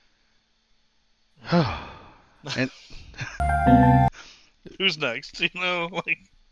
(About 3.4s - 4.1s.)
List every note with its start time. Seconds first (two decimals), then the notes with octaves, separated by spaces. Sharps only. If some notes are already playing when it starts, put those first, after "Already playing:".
Already playing: D2 F5
3.49 G5
3.66 C3 G3 B3 A5
3.83 A5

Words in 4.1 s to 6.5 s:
Who's next? You know, like